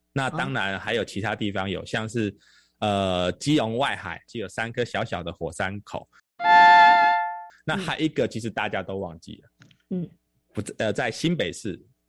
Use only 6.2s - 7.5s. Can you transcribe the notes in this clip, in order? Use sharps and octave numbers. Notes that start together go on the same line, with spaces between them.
F5 A5